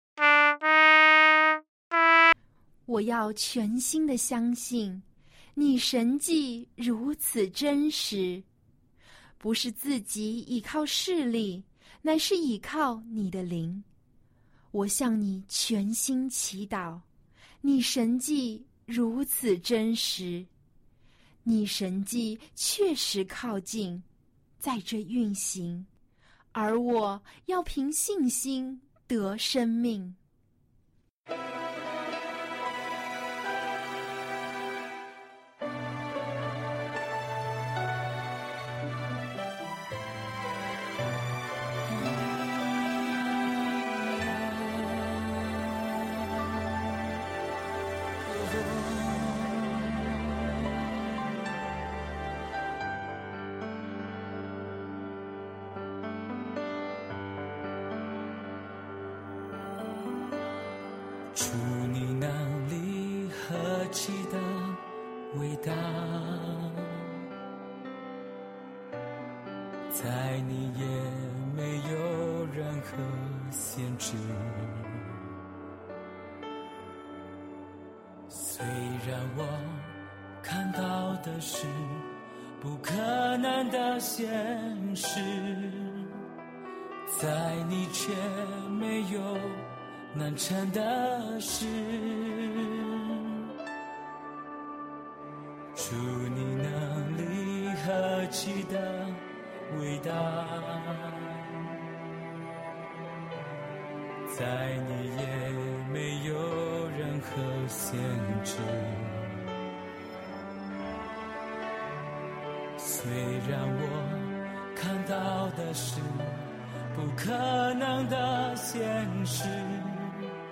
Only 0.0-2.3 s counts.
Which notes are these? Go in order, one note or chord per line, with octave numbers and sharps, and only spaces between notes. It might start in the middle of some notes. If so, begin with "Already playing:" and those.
D4
D#4
E4